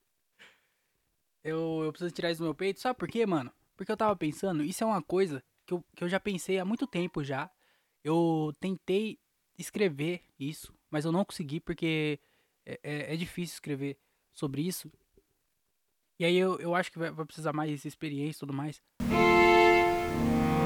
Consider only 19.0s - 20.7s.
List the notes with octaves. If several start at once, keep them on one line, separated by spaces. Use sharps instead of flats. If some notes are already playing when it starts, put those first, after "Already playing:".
Already playing: F2 D#3 G3 A#3
F4 A4
F2 D#3 A#3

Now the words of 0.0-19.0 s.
eu, eu preciso tirar isso do meu peito. Sabe por quê, mano? Porque eu tava pensando, isso é uma coisa que eu, que eu já pensei há muito tempo já. Eu tentei escrever isso, mas eu não consegui porque é, é, é difícil escrever sobre isso. E aí eu, eu acho que vai, vai precisar mais experiência e tudo mais